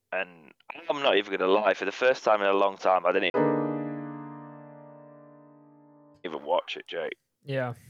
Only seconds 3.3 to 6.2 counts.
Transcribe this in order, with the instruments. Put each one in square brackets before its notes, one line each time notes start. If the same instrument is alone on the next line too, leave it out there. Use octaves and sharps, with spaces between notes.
[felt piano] D3 A#3 D4 D#4 G#4 B4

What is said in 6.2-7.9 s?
even watch it, Jake. Yeah,